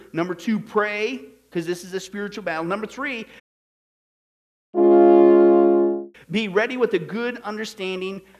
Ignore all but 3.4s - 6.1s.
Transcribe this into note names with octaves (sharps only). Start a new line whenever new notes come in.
G#3 C#4 F4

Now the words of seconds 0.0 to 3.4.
Number two, pray, because this is a spiritual battle. Number three,